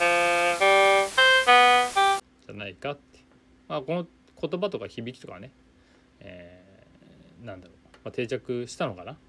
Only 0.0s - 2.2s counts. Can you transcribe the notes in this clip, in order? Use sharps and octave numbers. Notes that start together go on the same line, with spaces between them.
F3
G3
C5
B3
G4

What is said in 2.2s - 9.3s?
じゃないかって、まあ、この言葉とか響きとかねえー、なんだろう、まあ、定着したのかな？